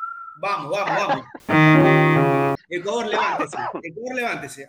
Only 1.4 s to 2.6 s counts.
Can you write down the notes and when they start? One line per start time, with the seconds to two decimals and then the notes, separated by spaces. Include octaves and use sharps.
1.50 D#3 D#4
1.66 D#4
1.74 C#4 F4
1.83 D#3 D#4 G4
2.15 C#3